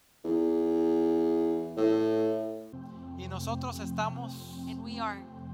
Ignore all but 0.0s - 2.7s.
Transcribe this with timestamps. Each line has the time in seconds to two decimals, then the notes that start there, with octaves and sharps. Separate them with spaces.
0.24 E2
1.77 A2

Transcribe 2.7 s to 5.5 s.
Y nosotros estamos and we are